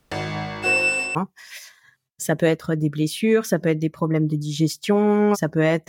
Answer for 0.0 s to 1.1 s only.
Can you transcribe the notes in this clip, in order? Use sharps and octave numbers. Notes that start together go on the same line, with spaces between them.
G#1
C4 F#4 E7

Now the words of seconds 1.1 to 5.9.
Hein. Ça peut être des blessures, ça peut être des problèmes de digestion, ça peut être